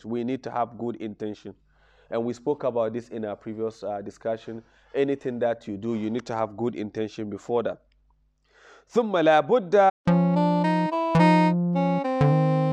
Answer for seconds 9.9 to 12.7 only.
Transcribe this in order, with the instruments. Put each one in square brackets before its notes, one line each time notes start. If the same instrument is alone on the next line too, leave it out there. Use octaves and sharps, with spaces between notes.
[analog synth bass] F3 [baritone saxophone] C#4
[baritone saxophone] D4
D#4
E4
[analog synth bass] E3
[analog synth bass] F3 [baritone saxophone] D#4
[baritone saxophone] C#4
C4
[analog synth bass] D3
D#3